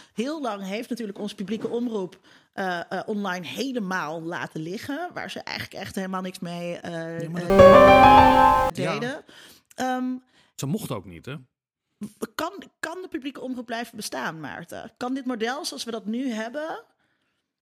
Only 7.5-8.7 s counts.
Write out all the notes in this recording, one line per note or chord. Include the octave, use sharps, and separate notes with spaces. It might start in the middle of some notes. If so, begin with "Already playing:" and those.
Already playing: G3
C#5
C4 D5
G5
G#5
A5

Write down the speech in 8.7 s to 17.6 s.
deden. Ehm, Ze mocht ook niet, hè? Kan, kan de publieke omroep blijven bestaan, Maarten? Kan dit model zoals we dat nu hebben